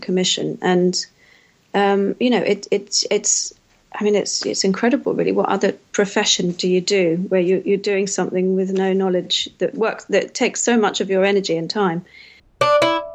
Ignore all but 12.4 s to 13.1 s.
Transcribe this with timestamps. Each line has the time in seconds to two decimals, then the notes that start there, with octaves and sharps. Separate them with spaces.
12.61 D4
12.82 E4